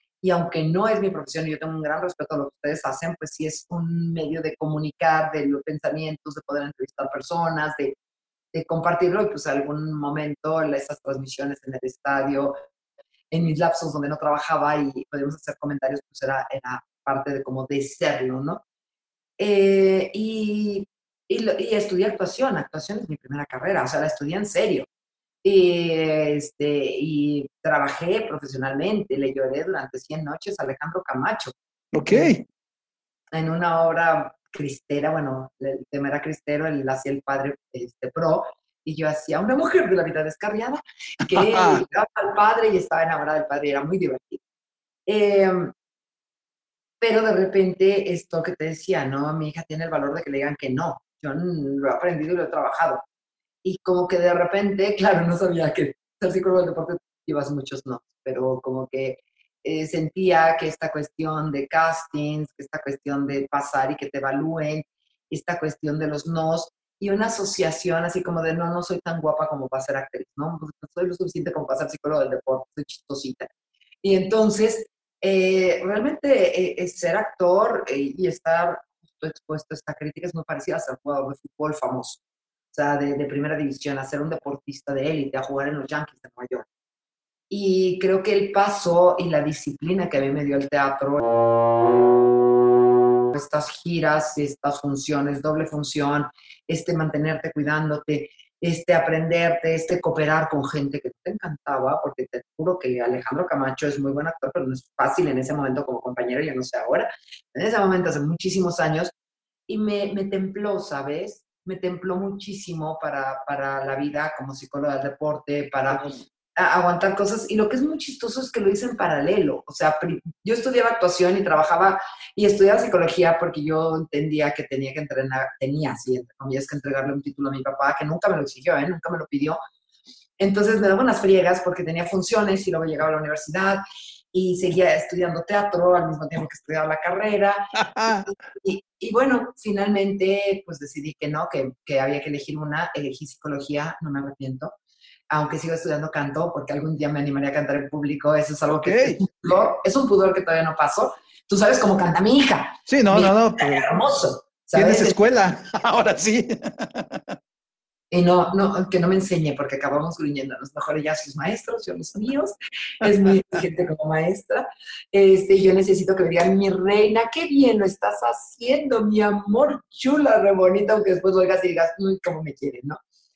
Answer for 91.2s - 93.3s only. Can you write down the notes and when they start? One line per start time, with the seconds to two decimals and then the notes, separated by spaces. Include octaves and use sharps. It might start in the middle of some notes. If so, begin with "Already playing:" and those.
Already playing: A#2
91.82 B2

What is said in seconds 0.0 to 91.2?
y aunque no es mi profesión y yo tengo un gran respeto a lo que ustedes hacen, pues sí es un medio de comunicar, de los pensamientos, de poder entrevistar personas, de, de compartirlo y pues algún momento esas transmisiones en el estadio, en mis lapsos donde no trabajaba y podíamos hacer comentarios, pues era, era parte de como de serlo, ¿no? Eh, y, y, lo- y estudié actuación, actuación es mi primera carrera, o sea, la estudié en serio. Y, este, y trabajé profesionalmente, le lloré durante 100 noches a Alejandro Camacho Ok. en una obra cristera, bueno, el tema era cristero, él hacía el padre este, pro, y yo hacía una mujer de la vida descarriada que llegaba al padre y estaba enamorada del padre, y era muy divertido. Eh, pero de repente, esto que te decía, ¿no? Mi hija tiene el valor de que le digan que no. Yo lo he aprendido y lo he trabajado. Y como que de repente, claro, no sabía que ser psicólogo del deporte llevas muchos no, pero como que eh, sentía que esta cuestión de castings, esta cuestión de pasar y que te evalúen, esta cuestión de los nos, y una asociación así como de no, no soy tan guapa como para ser actriz, ¿no? No soy lo suficiente como para ser psicólogo del deporte, soy chistosita. Y entonces, eh, realmente eh, eh, ser actor eh, y estar expuesto a esta crítica es muy parecida a ser jugador de fútbol famoso, o sea, de, de primera división, a ser un deportista de élite, a jugar en los Yankees de Nueva York. Y creo que el paso y la disciplina que a mí me dio el teatro,